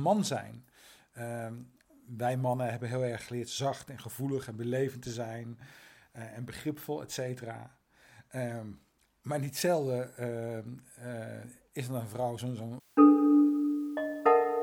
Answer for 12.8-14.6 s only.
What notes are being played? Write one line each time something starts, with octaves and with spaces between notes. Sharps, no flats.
D4 G#4 A4 B4
D#5
A4 A#4 D#5 E5 F#5 A5